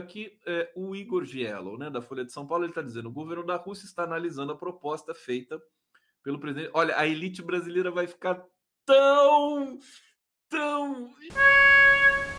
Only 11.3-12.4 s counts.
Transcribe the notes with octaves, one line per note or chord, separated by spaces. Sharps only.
C#5